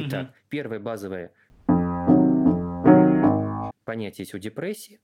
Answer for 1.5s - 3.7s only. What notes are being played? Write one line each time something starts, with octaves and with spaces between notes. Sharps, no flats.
F2
C3 D#3 F#3
F2
C3 D#3 F#3
G#1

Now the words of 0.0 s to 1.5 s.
Итак, угу. первое базовое